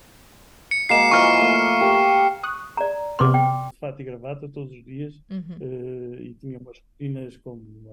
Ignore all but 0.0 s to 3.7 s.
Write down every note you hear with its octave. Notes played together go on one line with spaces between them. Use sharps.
C#7
G#3 A#3 F#4 C7 E7
E3 F3 A#3 C#6 F6
A3 A#3
G4 A#4
C#6 D#6 F#6
D5 A#5
C3 B3 C6 D6 F6
G5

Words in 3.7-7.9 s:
fato e gravata todos os dias. Uhum. eh, e tinha umas rotinas como